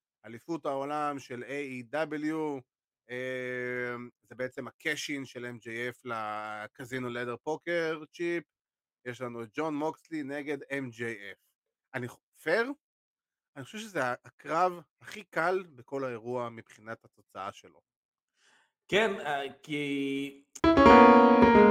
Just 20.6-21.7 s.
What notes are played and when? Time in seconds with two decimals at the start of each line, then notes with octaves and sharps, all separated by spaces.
20.64 E4
20.77 C#4
20.86 A#3
20.90 B3
21.42 A#3
21.55 G#3